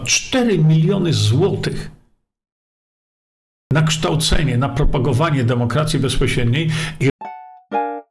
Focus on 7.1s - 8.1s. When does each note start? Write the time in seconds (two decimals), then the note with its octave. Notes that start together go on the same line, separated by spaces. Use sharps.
7.21 F#5 A5
7.71 D4 A#4 F5 G#5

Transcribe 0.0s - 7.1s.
4 miliony złotych na kształcenie, na propagowanie demokracji bezpośredniej i